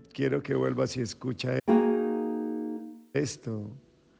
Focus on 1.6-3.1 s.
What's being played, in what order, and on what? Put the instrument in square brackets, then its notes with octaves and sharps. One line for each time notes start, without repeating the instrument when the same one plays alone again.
[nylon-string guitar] A#3 D#4 F#4 G#4 G5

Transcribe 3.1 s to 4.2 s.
esto.